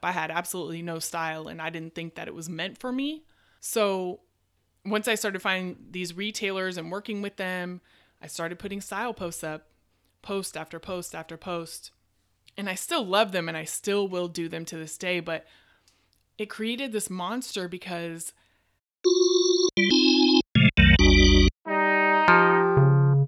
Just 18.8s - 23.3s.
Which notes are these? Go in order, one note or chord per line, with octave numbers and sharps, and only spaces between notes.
F4 F#4
G3 F4
C4 D#4 F4 G#5
A#2 C#3 F3 G#3 A3
B1 F2 D#3 F#3 A3
G#1 D#2 G3 D4 F#4
G3 D#4
F3 G4
C#3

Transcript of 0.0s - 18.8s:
I had absolutely no style and I didn't think that it was meant for me. So once I started finding these retailers and working with them, I started putting style posts up, post after post after post and I still love them and I still will do them to this day, but it created this monster because